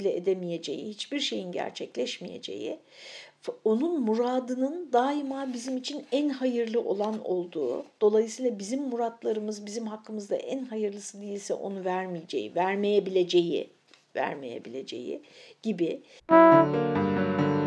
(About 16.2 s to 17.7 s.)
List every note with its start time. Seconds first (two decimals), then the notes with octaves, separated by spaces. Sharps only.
16.31 F#3 E4
16.52 D3
16.73 A#3
16.95 G2
17.17 F#3
17.39 D3